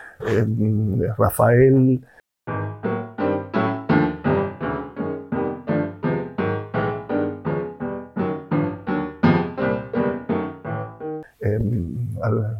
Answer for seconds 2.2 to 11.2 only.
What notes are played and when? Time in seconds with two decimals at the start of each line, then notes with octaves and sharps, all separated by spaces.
2.47 G#1 G#2 E3
2.83 A2 F#3 A#3
3.18 G2 D#3 G3 C4
3.54 A2 F#3 A3 C#4 E4
3.89 D#2 D3 F3 A3
4.24 G1 F2 C3 E3 G3
4.61 E1 D2 C#3 E3
4.96 F#2 D#3 G#3 C#4
5.32 F2 C3 D#3 G3 B3
5.67 G2 D3 F3 A3 D4
6.03 E2 C3 F3 G#3
6.38 G#2 D#3 F#3
6.74 B1 A2 E3 G#3
7.09 G2 D#3 G#3 B3 D4
7.45 E2 C#3 F3 G#3 C#4
7.80 E2 B2 G3
8.16 F#1 F#2 D#3 F#3
8.51 A1 G2 D3 F3
8.87 D#2 D3 F#3
9.23 F2 C3 F3 G#3 B3
9.58 C2 A#2 G3 C4
9.93 F#1 E2 B2 G3 A#3
10.29 F#2 D#3 F#3 A3
10.65 A1 A2 E3
11.00 D#3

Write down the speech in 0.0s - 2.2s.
eh, Rafael,